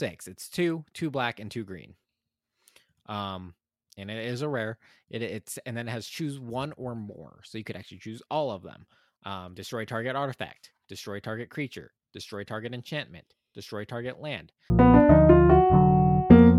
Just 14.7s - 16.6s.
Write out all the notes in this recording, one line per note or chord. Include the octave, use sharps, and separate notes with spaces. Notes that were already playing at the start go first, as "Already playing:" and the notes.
Already playing: B1 A#2 F3
B3
D4
D2 D3 F3 D#4
F4
F#4
F1 D#2 D3 F#3
F2 F3 A#3 B3